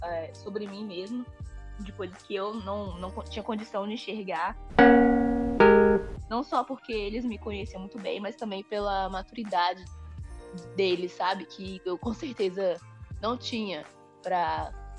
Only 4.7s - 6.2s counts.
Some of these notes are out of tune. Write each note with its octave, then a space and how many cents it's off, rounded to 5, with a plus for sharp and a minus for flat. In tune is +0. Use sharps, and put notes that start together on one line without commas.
A#3 +35 C#4 +0 F#5 +0
G#3 +0 G4 +0 A#4 -25